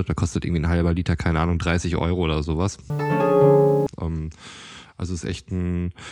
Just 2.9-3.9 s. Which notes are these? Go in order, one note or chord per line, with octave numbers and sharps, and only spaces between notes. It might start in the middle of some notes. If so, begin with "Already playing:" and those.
Already playing: D3
A4 A5
F3 A3 C#4
G#4 G#5
D3